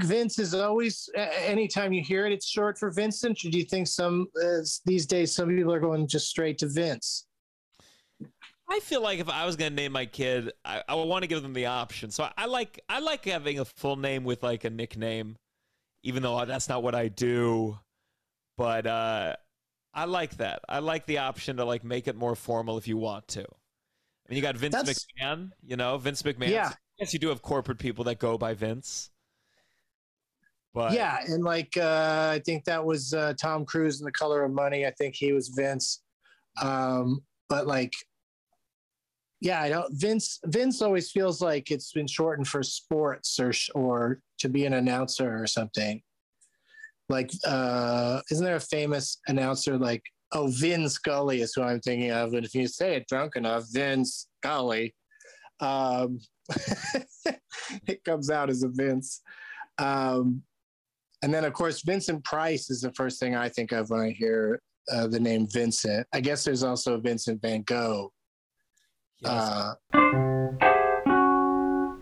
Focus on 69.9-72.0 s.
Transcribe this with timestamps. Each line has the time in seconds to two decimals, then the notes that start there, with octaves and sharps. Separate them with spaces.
69.94 D4 C5
70.12 C3
70.62 G4 G#4 C5 E5 F#5 A5
71.06 C#4 F#4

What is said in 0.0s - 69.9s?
Vince is always uh, anytime you hear it, it's short for Vincent, or do you think some uh, these days some people are going just straight to Vince? I feel like if I was going to name my kid, I, I want to give them the option. So I, I like I like having a full name with like a nickname even though that's not what I do. But uh, I like that. I like the option to like make it more formal if you want to. I mean, you got Vince that's, McMahon. You know, Vince McMahon. Yeah. Yes, you do have corporate people that go by Vince. But yeah, and like uh, I think that was uh, Tom Cruise in The Color of Money. I think he was Vince. Um, but like, yeah, I don't. Vince Vince always feels like it's been shortened for sports or or to be an announcer or something. Like, uh, isn't there a famous announcer like? Oh, Vin Scully is who I'm thinking of. And if you say it drunk enough, Vin Scully, um, it comes out as a Vince. Um, and then, of course, Vincent Price is the first thing I think of when I hear uh, the name Vincent. I guess there's also Vincent Van Gogh. yes, Uh,